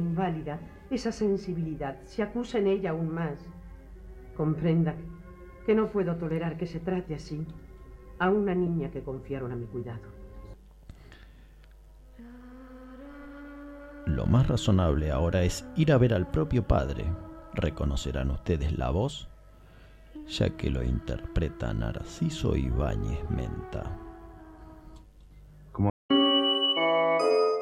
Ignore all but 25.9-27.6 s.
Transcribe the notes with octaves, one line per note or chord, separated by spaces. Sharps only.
C#4 G4 F#7
E3 C#7
F2 F5 D#6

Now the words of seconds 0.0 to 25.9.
inválida, esa sensibilidad se acusa en ella aún más. Comprenda que no puedo tolerar que se trate así a una niña que confiaron a mi cuidado. Lo más razonable ahora es ir a ver al propio padre. Reconocerán ustedes la voz, ya que lo interpreta Narciso Ibáñez Menta. Como